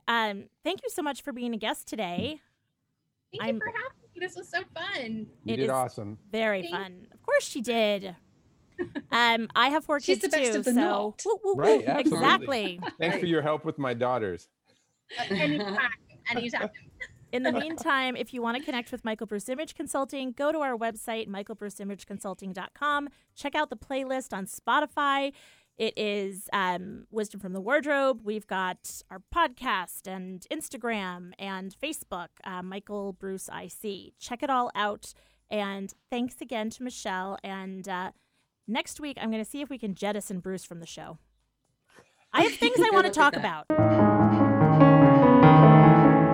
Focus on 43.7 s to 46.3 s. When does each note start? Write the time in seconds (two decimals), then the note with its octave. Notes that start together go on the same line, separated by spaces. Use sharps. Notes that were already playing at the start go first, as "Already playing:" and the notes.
Already playing: D#4
43.78 A2
43.99 G#3
44.19 A2
44.40 C#4
44.61 D#3
44.80 C#4
45.02 C#3
45.22 B3
45.43 D#3
45.62 A3
45.83 E3
46.04 C#4